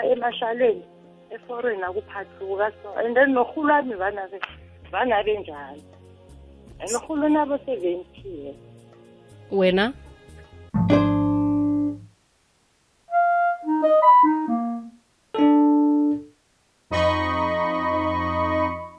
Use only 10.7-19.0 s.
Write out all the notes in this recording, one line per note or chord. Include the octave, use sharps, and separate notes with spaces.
G#1 F3 A3
D4 G#4 C5
F5
D#4
D#5
B5
D#4
A#3
D4 A4
F2 D#4 D#5 B5 C#6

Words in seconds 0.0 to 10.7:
emashaleni eforweni akuphathuka so and then norhulu wami vanabe vanabe njalo. And urhulu nabo seventile wena?